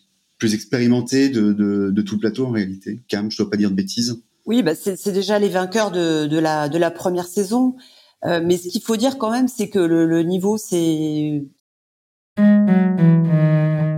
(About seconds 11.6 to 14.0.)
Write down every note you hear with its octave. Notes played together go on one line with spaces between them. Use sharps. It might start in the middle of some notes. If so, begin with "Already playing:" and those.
G#3
F#3
E3
D#3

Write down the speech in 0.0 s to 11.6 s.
plus expérimenté de, tout le plateau en réalité. Cam, je dois pas dire de bêtises. Oui, bah c'est déjà les vainqueurs de, de la de la première saison. mais ce qu'il faut dire quand même, c'est que le, le niveau c'est